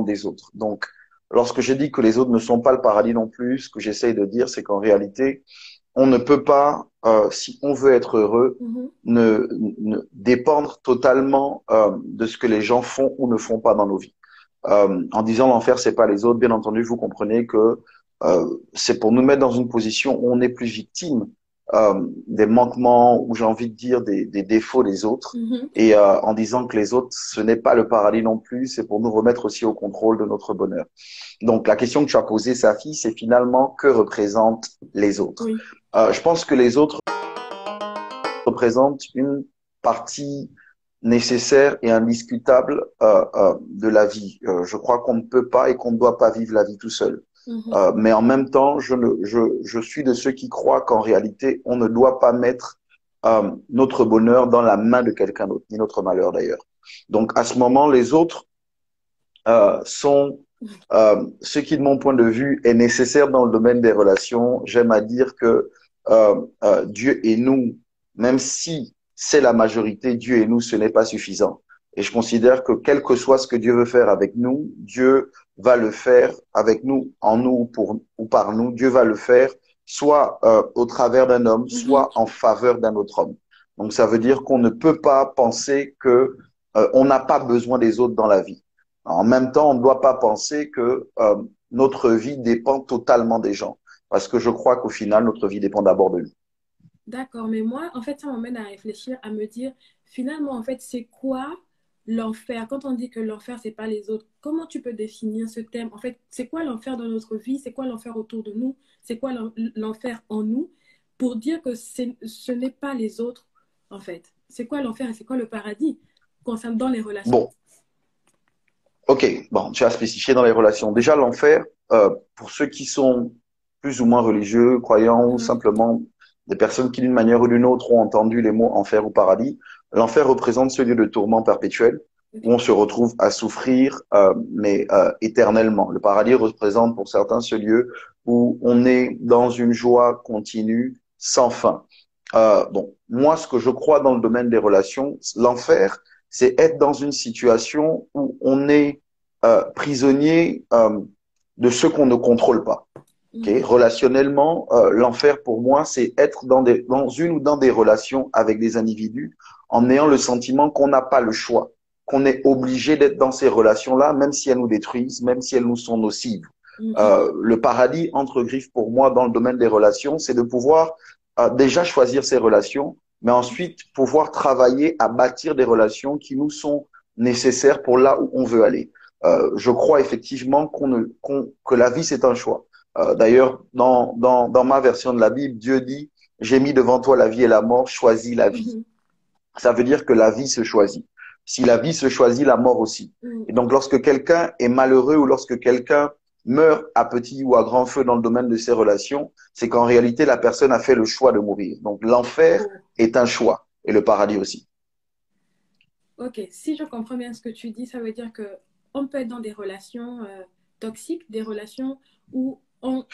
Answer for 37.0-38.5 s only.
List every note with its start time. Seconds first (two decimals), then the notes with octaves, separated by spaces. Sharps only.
37.07 G3 G#4 A#4
37.22 E3
37.36 B3
37.51 G3
37.66 G#3
37.81 G#3
37.96 D#4
38.11 C4
38.24 C#4 A4 B4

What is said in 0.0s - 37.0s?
des autres. Donc, lorsque je dis que les autres ne sont pas le paradis non plus, ce que j'essaye de dire, c'est qu'en réalité, on ne peut pas, euh, si on veut être heureux, Mhm. ne, ne dépendre totalement euh, de ce que les gens font ou ne font pas dans nos vies. Euh, en disant l'enfer, c'est pas les autres, bien entendu, vous comprenez que euh, c'est pour nous mettre dans une position où on n'est plus victime euh, des manquements, ou j'ai envie de dire des, des défauts des autres, Mhm. et euh, en disant que les autres, ce n'est pas le paradis non plus, c'est pour nous remettre aussi au contrôle de notre bonheur. Donc la question que tu as posée, Safi, c'est finalement que représentent les autres? Oui. Euh, je pense que les autres